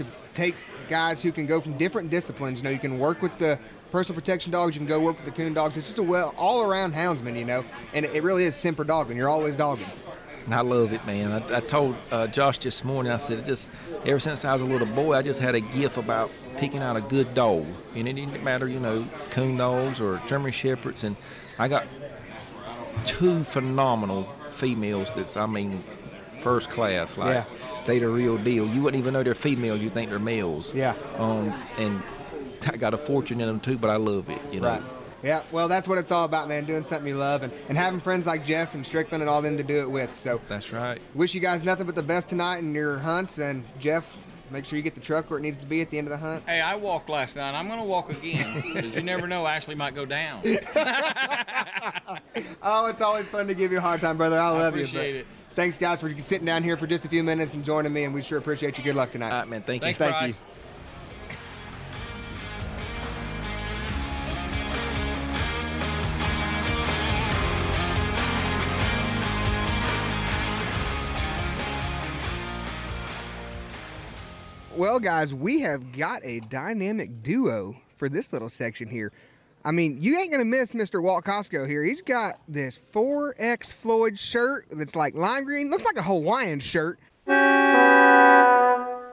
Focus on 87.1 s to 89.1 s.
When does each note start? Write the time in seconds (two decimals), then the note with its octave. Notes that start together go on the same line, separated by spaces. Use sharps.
87.29 C#4 F#4 G4
87.75 B3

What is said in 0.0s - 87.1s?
to take guys who can go from different disciplines. You know, you can work with the personal protection dogs, you can go work with the coon dogs. It's just a well all around houndsman, you know, and it, it really is Semper dogging. You're always dogging. And I love it, man. I, I told uh, Josh this morning. I said, it just ever since I was a little boy, I just had a gift about picking out a good dog, and it didn't matter, you know, coon dogs or German shepherds. And I got two phenomenal females. That's I mean, first class. Like they the real deal. You wouldn't even know they're females. You think they're males. Yeah. Um, and I got a fortune in them too, but I love it. You know. Right. Yeah, well, that's what it's all about, man. Doing something you love and, and having friends like Jeff and Strickland and all them to do it with. So, That's right. wish you guys nothing but the best tonight in your hunts. And Jeff, make sure you get the truck where it needs to be at the end of the hunt. Hey, I walked last night. I'm going to walk again because you never know. Ashley might go down. Oh, it's always fun to give you a hard time, brother. I love you. appreciate it. Thanks, guys, for sitting down here for just a few minutes and joining me. And we sure appreciate you. Good luck tonight. All right, man. Thank you. Thanks, Thank Bryce. you. Well, guys, we have got a dynamic duo for this little section here. I mean, you ain't gonna miss Mr. Walt Costco here. He's got this 4X Floyd shirt that's like lime green, looks like a Hawaiian shirt.